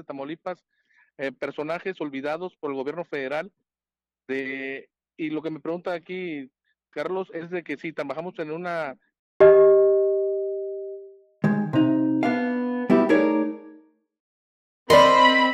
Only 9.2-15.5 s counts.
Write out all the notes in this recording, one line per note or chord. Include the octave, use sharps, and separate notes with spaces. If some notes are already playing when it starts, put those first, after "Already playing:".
G4 D#5
D#3 G#3
C3 D#4
B3 D4 F5
G3 B3 E4 F#4 G4
A3 D#4 G#4 A#4 C#5 D5
C4 A#4 D5 D#5 B5 C6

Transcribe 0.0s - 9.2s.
Tamaulipas, eh, personajes olvidados por el gobierno federal. De, y lo que me pregunta aquí, Carlos, es de que sí, trabajamos en una